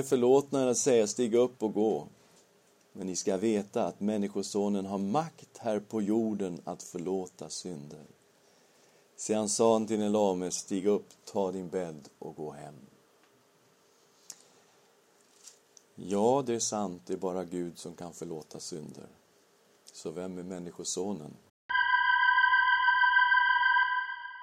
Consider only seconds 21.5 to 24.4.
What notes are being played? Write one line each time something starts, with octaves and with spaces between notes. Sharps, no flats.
B5 G6